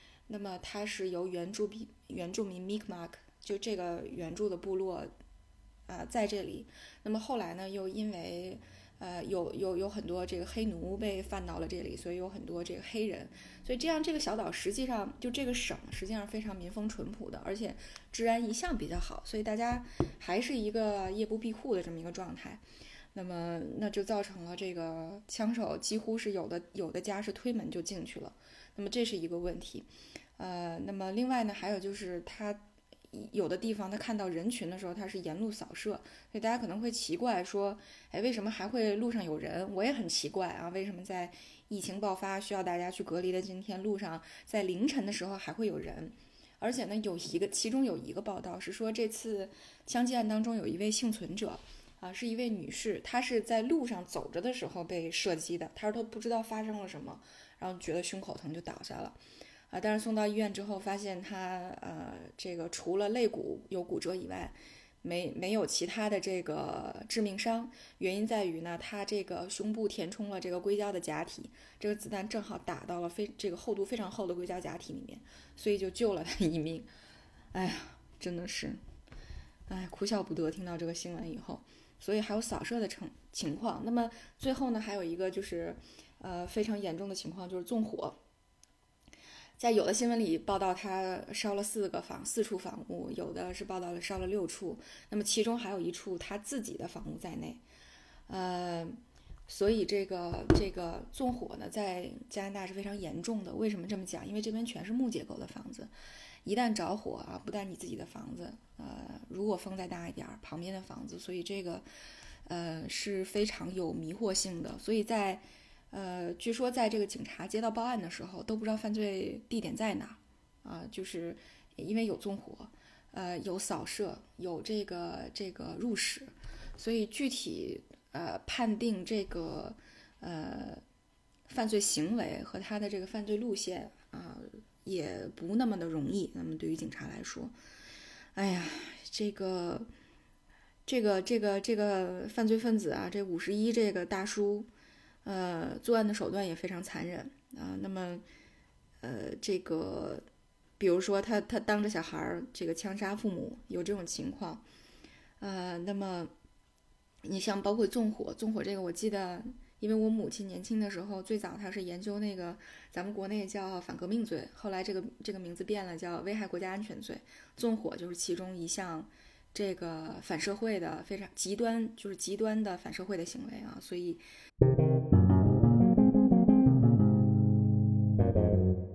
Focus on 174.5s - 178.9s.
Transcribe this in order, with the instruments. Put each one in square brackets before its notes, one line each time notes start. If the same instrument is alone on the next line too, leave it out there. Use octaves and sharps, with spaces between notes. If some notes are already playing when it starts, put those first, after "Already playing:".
[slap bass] C3 D#3
C3 D#3
F#2 A#2
F#2 A#2
G#2 C3
A#2 C#3
F#3 A#3
G#3 C4
G#3 C4
F#3 A#3
G#3 C4
C3 D#3
A#2 C#3
G#2 C3
F#2 A#2
F2 G#2
F#2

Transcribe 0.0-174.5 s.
那么它是由原住民原住民 Mi'kmaq 就这个原住的部落。啊，在这里，那么后来呢，又因为，呃，有有有很多这个黑奴被贩到了这里，所以有很多这个黑人，所以这样这个小岛实际上就这个省实际上非常民风淳朴的，而且治安一向比较好，所以大家还是一个夜不闭户的这么一个状态，那么那就造成了这个枪手几乎是有的有的家是推门就进去了，那么这是一个问题，呃，那么另外呢，还有就是他。有的地方他看到人群的时候，他是沿路扫射，所以大家可能会奇怪说，哎，为什么还会路上有人？我也很奇怪啊，为什么在疫情爆发需要大家去隔离的今天，路上在凌晨的时候还会有人？而且呢，有一个其中有一个报道是说，这次枪击案当中有一位幸存者，啊，是一位女士，她是在路上走着的时候被射击的，她说她不知道发生了什么，然后觉得胸口疼就倒下了。啊，但是送到医院之后，发现她呃，这个除了肋骨有骨折以外，没没有其他的这个致命伤。原因在于呢，她这个胸部填充了这个硅胶的假体，这个子弹正好打到了非这个厚度非常厚的硅胶假体里面，所以就救了她一命。哎呀，真的是，哎，哭笑不得。听到这个新闻以后，所以还有扫射的成情况。那么最后呢，还有一个就是，呃，非常严重的情况就是纵火。在有的新闻里报道，他烧了四个房、四处房屋，有的是报道了烧了六处，那么其中还有一处他自己的房屋在内，呃，所以这个这个纵火呢，在加拿大是非常严重的。为什么这么讲？因为这边全是木结构的房子，一旦着火啊，不但你自己的房子，呃，如果风再大一点，旁边的房子，所以这个呃是非常有迷惑性的。所以在呃，据说在这个警察接到报案的时候，都不知道犯罪地点在哪，啊，就是因为有纵火，呃，有扫射，有这个这个入室，所以具体呃判定这个呃犯罪行为和他的这个犯罪路线啊，也不那么的容易。那么对于警察来说，哎呀，这个这个这个这个犯罪分子啊，这五十一这个大叔。呃，作案的手段也非常残忍啊。那么，呃，这个，比如说他他当着小孩儿这个枪杀父母，有这种情况。呃，那么你像包括纵火，纵火这个我记得，因为我母亲年轻的时候最早她是研究那个咱们国内叫反革命罪，后来这个这个名字变了，叫危害国家安全罪。纵火就是其中一项这个反社会的非常极端，就是极端的反社会的行为啊，所以。